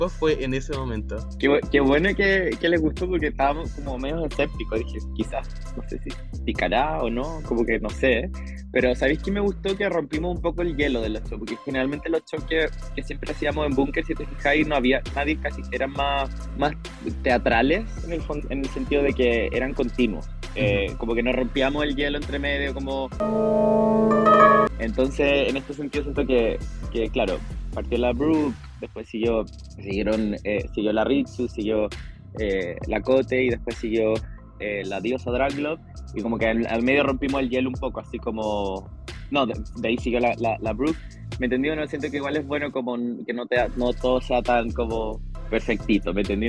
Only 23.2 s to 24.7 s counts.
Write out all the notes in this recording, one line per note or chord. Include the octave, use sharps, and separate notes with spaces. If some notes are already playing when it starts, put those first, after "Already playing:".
Already playing: C#3 E3 A3 D#5
D5
D#5
D5
C#5